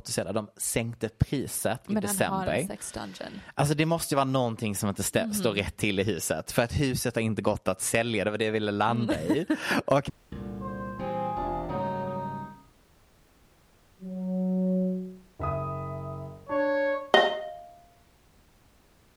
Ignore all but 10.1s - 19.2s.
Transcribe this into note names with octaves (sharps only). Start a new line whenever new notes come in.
C2 A#2 D3
C5
A#2 E3 G3 C4 G#4
E1 C3 D4 F4 A5
F#1 G#2 C#3 F#3 G3 D#4
D#4
F#3
F#1 E5 D#6
D4 C#5
D#5 F5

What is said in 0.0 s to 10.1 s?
att sälja. De sänkte priset i Hmm. Men har december. sex dungeon. Alltså det måste ju vara någonting som inte stä- står rätt till i huset. För att huset har inte gått att sälja, det var det jag ville landa i. Och